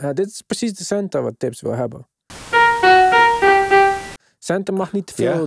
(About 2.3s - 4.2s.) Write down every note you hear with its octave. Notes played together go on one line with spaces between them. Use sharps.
A#4
F#4
A#4
G4
G4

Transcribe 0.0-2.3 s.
Dit is precies de center wat tips wil hebben.